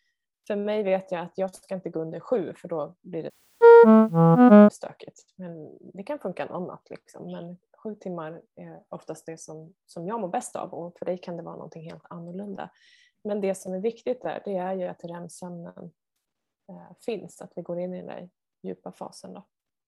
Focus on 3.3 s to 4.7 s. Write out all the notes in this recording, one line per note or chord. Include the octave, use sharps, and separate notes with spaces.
A#4
A3
E3
B3
G#3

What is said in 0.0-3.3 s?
För mig vet jag att jag ska inte gå under sju för då blir det